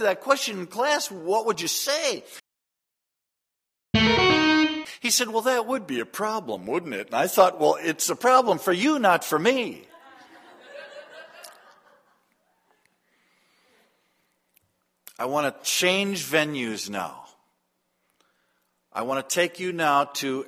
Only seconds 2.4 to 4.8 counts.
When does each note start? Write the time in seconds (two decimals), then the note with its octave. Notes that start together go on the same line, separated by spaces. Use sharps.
3.95 A3
4.07 A#4
4.18 F#4
4.30 D#4